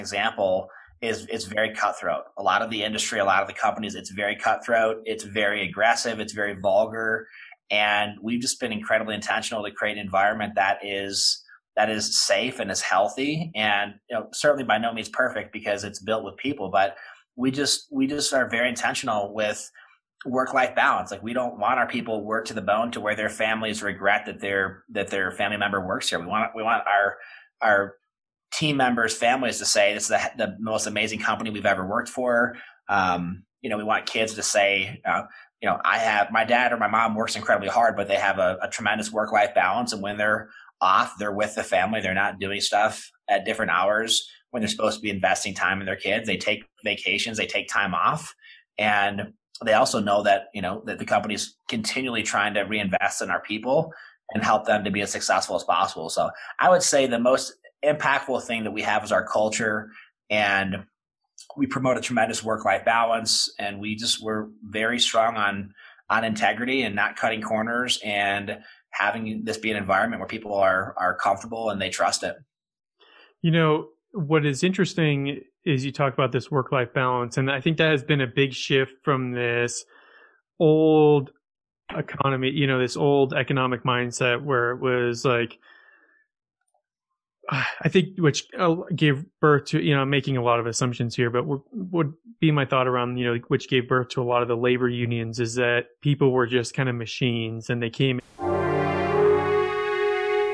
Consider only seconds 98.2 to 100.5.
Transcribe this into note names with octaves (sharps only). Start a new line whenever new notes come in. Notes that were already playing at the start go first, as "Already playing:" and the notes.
F#2 D3 F4 G4
F#4 G#4
F#4 G#4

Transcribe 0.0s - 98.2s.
example is, is very cutthroat. A lot of the industry, a lot of the companies, it's very cutthroat. It's very aggressive. It's very vulgar. And we've just been incredibly intentional to create an environment that is, that is safe and is healthy and you know, certainly by no means perfect because it's built with people, but we just, we just are very intentional with, work life balance. Like we don't want our people work to the bone to where their families regret that their that their family member works here. We want we want our our team members, families to say this is the, the most amazing company we've ever worked for. Um, you know, we want kids to say, uh, you know, I have my dad or my mom works incredibly hard, but they have a, a tremendous work life balance, and when they're off, they're with the family. They're not doing stuff at different hours when they're supposed to be investing time in their kids. They take vacations, they take time off, and they also know that you know that the company's continually trying to reinvest in our people and help them to be as successful as possible. So I would say the most impactful thing that we have is our culture and we promote a tremendous work life balance and we just we're very strong on on integrity and not cutting corners and having this be an environment where people are are comfortable and they trust it. You know, what is interesting is you talk about this work life balance, and I think that has been a big shift from this old economy, you know, this old economic mindset where it was like, I think which uh, gave birth to, you know, I'm making a lot of assumptions here, but would be my thought around, you know, which gave birth to a lot of the labor unions is that people were just kind of machines and they came